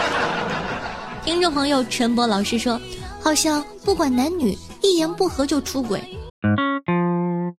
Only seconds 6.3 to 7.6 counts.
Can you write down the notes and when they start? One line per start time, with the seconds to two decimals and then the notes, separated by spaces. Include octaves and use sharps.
6.44 G#2
6.58 C#4
6.88 F3